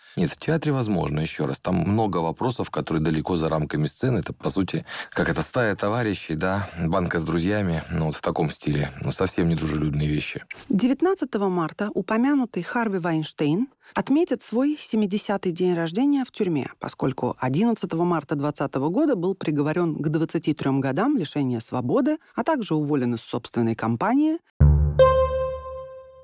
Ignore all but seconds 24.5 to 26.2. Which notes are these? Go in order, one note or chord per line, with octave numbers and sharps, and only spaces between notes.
D2
C5